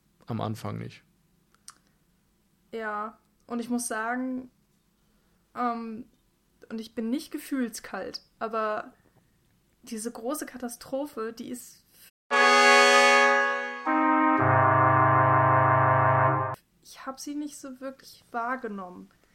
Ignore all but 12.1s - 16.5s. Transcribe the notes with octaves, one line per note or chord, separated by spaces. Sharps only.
B3 G#4 C#5
C4 D#4
G#2 C3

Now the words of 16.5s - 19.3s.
ich habe sie nicht so wirklich wahrgenommen.